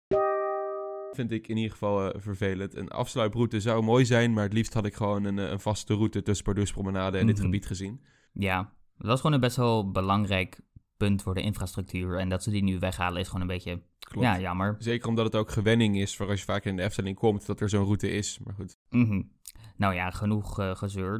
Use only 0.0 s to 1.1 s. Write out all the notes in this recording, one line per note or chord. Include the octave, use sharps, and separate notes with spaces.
G4 D#5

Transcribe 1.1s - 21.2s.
vind ik in ieder geval eh, vervelend. Een afsluiproute zou mooi zijn, maar het liefst had ik gewoon een, een vaste route tussen Pardoespromenade en dit Mhm. gebied gezien. Ja, dat was gewoon een best wel belangrijk punt voor de infrastructuur. En dat ze die nu weghalen is gewoon een beetje, Klopt. ja, jammer. Zeker omdat het ook gewenning is voor als je vaak in de Efteling komt, dat er zo'n route is. Maar goed, Mhm. Nou ja, genoeg eh, gezeur